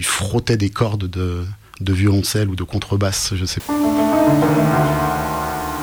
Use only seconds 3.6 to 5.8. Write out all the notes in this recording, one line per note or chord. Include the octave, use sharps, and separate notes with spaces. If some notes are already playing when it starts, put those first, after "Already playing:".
D4
A3
A3
D#4
D3
D#2
A3
D2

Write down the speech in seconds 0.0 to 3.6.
frottait des cordes de, de violoncelle ou de contrebasse, je sais